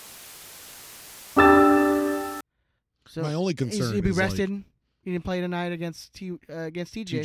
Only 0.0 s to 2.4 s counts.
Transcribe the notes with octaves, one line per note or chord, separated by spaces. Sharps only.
D4 G4 E6 A6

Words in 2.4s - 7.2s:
So My only concern he'd be is, like- rested. he didn't play tonight against T, uh, against TJ.